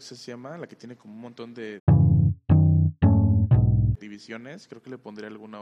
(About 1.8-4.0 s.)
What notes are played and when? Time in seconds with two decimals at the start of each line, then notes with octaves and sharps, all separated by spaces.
1.88 F2 G#2 C#3 E3
2.49 F#2 D#3
3.02 F2 G#2 A3 C#4
3.51 B1 G#2 B2